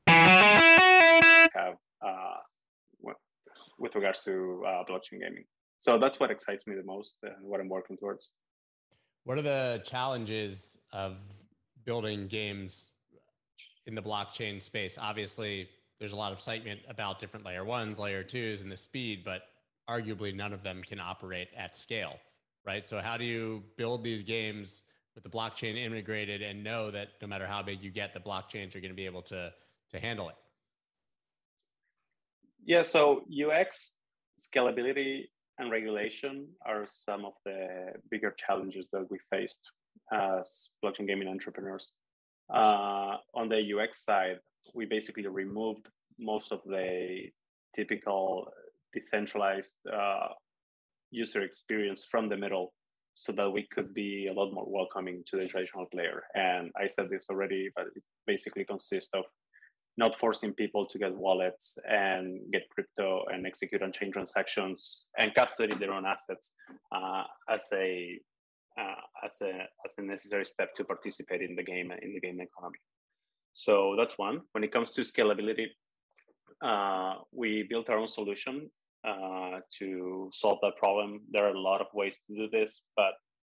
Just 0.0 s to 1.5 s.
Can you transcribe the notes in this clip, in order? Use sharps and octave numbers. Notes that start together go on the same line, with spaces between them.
E3
F#3
G#3
E4
F#4
E4
E4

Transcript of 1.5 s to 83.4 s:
have uh, with regards to uh, blockchain gaming. So that's what excites me the most and what I'm working towards. What are the challenges of building games in the blockchain space? Obviously, there's a lot of excitement about different layer ones, layer twos, and the speed, but arguably none of them can operate at scale, right? So, how do you build these games with the blockchain integrated and know that no matter how big you get, the blockchains are going to be able to to handle it? Yeah, so UX, scalability, and regulation are some of the bigger challenges that we faced as blockchain gaming entrepreneurs. Uh, on the UX side, we basically removed most of the typical decentralized uh, user experience from the middle so that we could be a lot more welcoming to the traditional player. And I said this already, but it basically consists of not forcing people to get wallets and get crypto and execute on chain transactions and custody their own assets uh, as a uh, as a as a necessary step to participate in the game in the game economy. So that's one. When it comes to scalability, uh, we built our own solution uh, to solve that problem. There are a lot of ways to do this, but